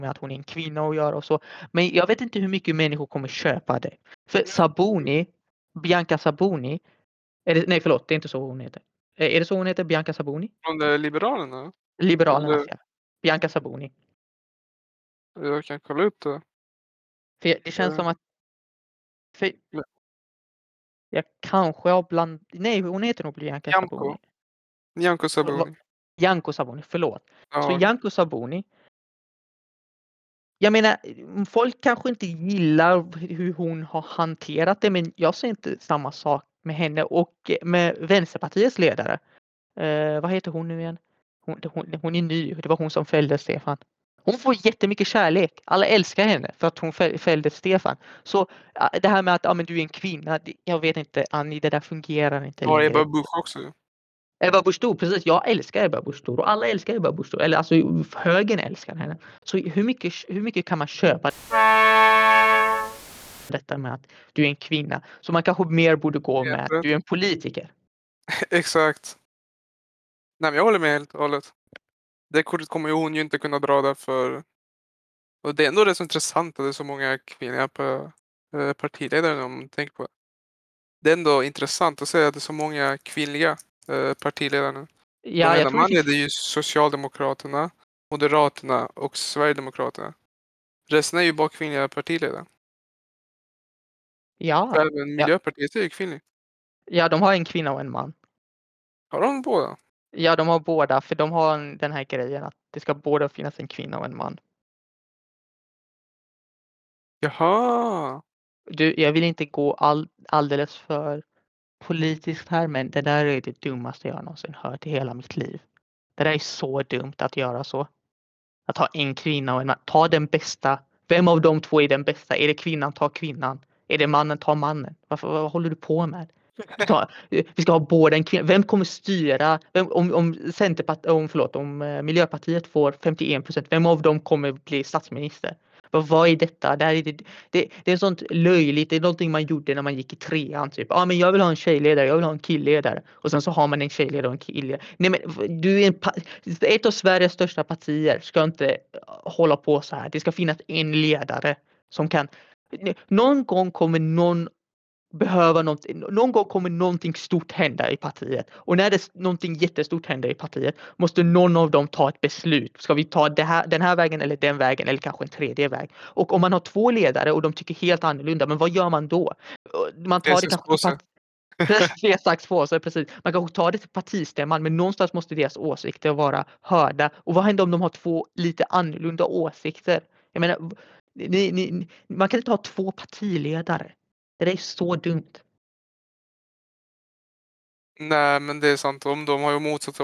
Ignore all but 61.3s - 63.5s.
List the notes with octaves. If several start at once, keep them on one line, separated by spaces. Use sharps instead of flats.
A3 A4 C#5